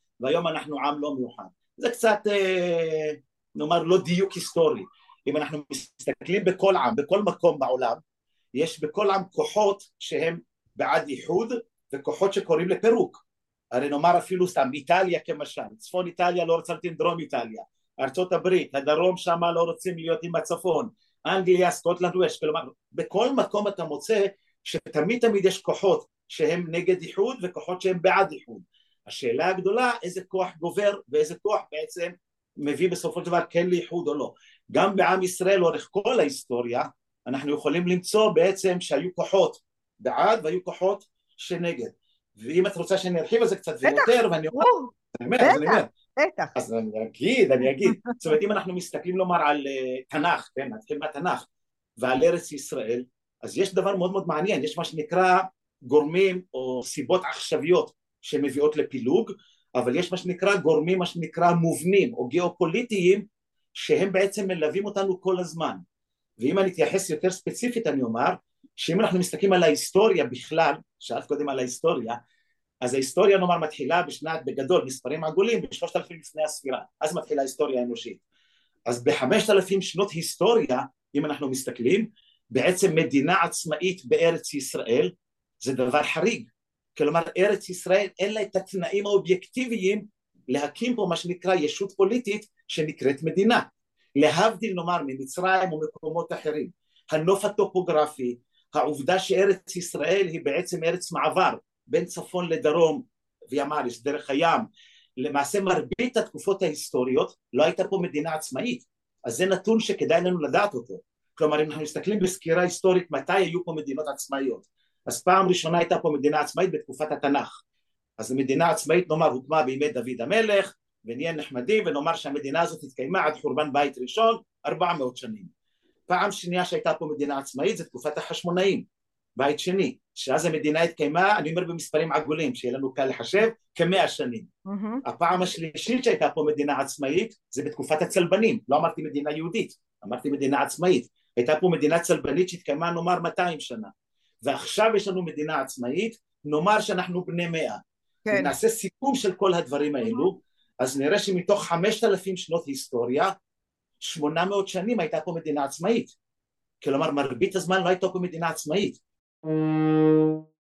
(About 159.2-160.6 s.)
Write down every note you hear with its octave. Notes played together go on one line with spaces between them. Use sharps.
D#3